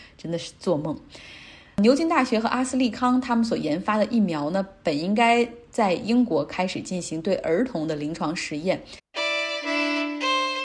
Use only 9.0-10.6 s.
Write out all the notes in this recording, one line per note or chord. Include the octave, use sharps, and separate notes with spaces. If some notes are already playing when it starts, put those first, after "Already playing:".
E4 D5
D4 E4
C5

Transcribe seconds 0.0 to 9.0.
真的是做梦。牛津大学和阿斯利康他们所研发的疫苗呢，本应该在英国开始进行对儿童的临床实验。